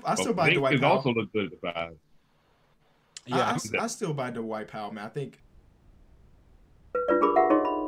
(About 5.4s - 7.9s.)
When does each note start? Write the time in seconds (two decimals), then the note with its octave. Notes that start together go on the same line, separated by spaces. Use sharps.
6.95 B4
7.08 D4 F4 B4 D5
7.21 D4 G4 G#4 A#4 B5 D6
7.36 F4 G4 A#4 E5 F#5
7.50 D#4 G#4 C#5 D#5 C6
7.65 B5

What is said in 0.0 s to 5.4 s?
I still But buy Dwight Jenkins Powell. also looked good at the five. Yeah, I, I, I still buy Dwight Powell, man. I think